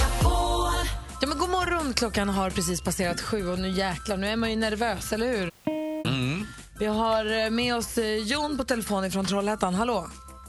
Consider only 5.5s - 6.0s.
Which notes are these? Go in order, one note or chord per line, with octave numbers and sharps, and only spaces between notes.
D#4